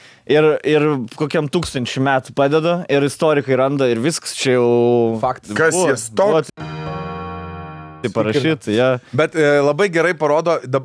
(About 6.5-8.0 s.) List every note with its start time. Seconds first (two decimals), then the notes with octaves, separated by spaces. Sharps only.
6.57 D#2 D#3
6.86 F2 C#5 G5